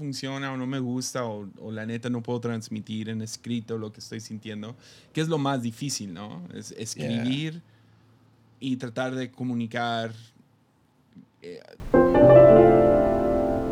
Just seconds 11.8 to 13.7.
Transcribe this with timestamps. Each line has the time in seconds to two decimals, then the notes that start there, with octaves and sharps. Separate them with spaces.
11.94 F3 C4 C5
12.14 D4 D5
12.22 C3
12.29 D5
12.35 E4 E5
12.49 A3
12.56 F4 F5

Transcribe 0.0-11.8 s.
funciona o no me gusta o, o, la neta no puedo transmitir en escrito lo que estoy sintiendo, que es lo más difícil, ¿no? Es escribir y tratar de comunicar eh,